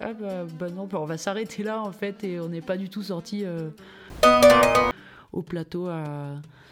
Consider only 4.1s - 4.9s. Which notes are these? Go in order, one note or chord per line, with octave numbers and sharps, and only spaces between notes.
B3 D#5
D5
A#2
D#5
B3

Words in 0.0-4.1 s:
Ah, bah, bah non, bah, on va s'arrêter là en fait et on n'est pas du tout sorti euh,